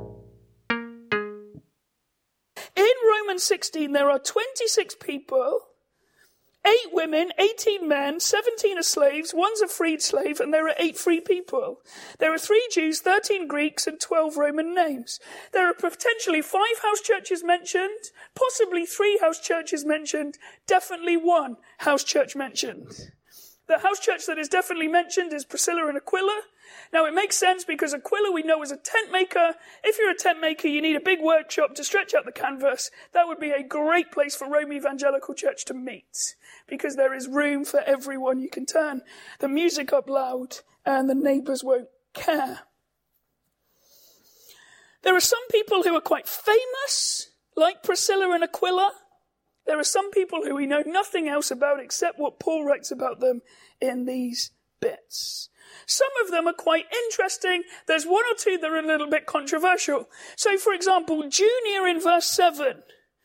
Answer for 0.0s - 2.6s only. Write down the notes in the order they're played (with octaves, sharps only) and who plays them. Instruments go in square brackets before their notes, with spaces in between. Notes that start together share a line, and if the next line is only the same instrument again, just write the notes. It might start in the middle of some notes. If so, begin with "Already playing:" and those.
Already playing: [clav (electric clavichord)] A#1 G#2
A#3 A#4
G#3 G#4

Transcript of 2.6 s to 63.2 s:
In Romans 16, there are 26 people Eight women, 18 men, 17 are slaves, one's a freed slave, and there are eight free people. There are three Jews, 13 Greeks, and 12 Roman names. There are potentially five house churches mentioned, possibly three house churches mentioned, definitely one house church mentioned. The house church that is definitely mentioned is Priscilla and Aquila. Now it makes sense because Aquila we know is a tent maker. If you're a tent maker, you need a big workshop to stretch out the canvas. That would be a great place for Rome Evangelical Church to meet because there is room for everyone. You can turn the music up loud and the neighbors won't care. There are some people who are quite famous, like Priscilla and Aquila. There are some people who we know nothing else about except what Paul writes about them in these bits. Some of them are quite interesting. There's one or two that are a little bit controversial. So, for example, Junia in verse 7